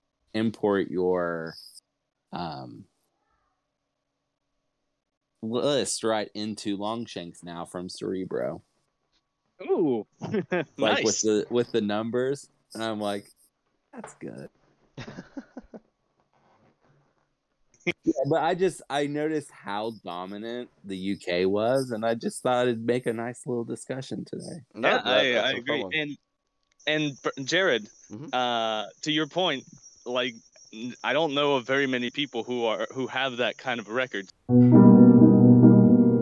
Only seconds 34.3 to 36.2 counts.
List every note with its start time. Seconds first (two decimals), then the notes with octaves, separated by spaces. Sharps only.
34.49 B2
34.72 G3 A#3 D#4
34.95 B2
35.17 G3 A#3 D#4
35.39 B2
35.62 G3 A#3 D#4
35.85 B2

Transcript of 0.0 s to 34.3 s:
import your um, list right into Longshanks now from Cerebro. Ooh. like nice. with the with the numbers and i'm like that's good yeah, but i just i noticed how dominant the uk was and i just thought it'd make a nice little discussion today No, yeah, that- I, that's I a fun agree. And and Br- Jared, Mhm. uh, to your point, like I don't know of very many people who are who have that kind of record.